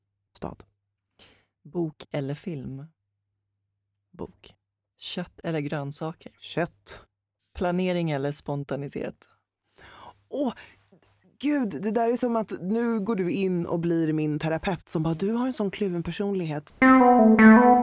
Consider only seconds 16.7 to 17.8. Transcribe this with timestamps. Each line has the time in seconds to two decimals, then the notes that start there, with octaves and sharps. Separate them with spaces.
16.82 C4
17.00 B3
17.19 A3
17.39 A3
17.57 B3